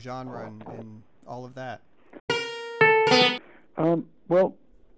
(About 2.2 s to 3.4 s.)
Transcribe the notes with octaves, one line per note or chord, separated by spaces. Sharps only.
A#4
A4
B3 A#4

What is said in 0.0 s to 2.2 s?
genre and, and all of that?